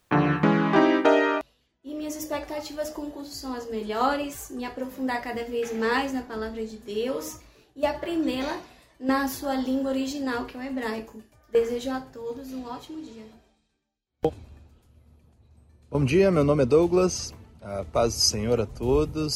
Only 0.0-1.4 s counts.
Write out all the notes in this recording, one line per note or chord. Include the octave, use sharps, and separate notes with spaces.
D#2 D3 F3
E3 G#3 C#4
C4 D#4 E4 G4
D4 G4 A#4 D#5 E5 A#5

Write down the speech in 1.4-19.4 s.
E minhas expectativas com o curso são as melhores, me aprofundar cada vez mais na palavra de Deus e aprendê-la na sua língua original, que é o hebraico. Desejo a todos um ótimo dia. Bom dia, meu nome é Douglas. A paz do Senhor a todos.